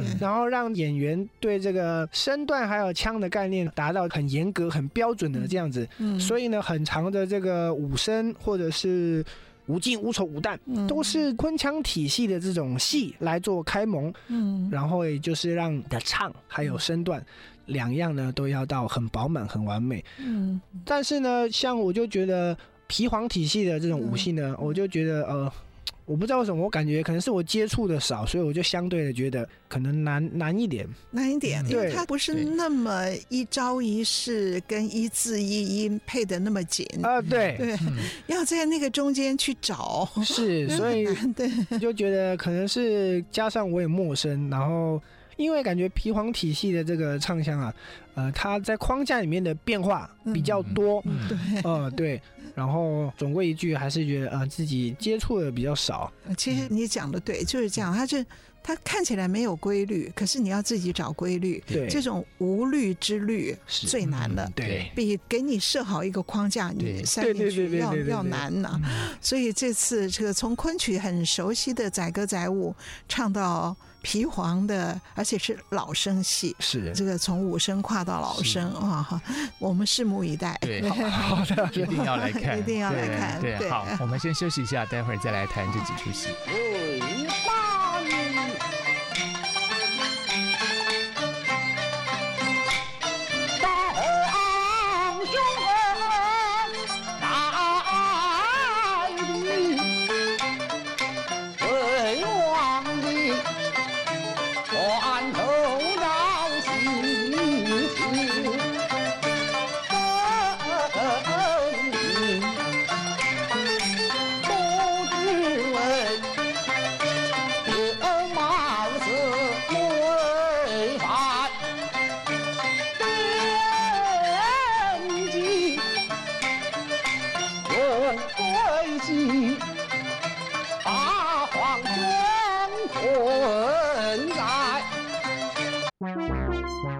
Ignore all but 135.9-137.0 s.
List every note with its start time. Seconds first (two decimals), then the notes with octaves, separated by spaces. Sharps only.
136.01 F#3
136.15 E4
136.28 C2
136.48 F4
136.64 C6
136.83 C#3